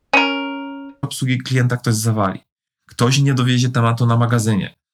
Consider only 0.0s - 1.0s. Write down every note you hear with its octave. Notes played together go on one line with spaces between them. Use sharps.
C#4 A#4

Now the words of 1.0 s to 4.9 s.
obsługi klienta ktoś zawali. Ktoś nie dowiezie tematu na magazynie.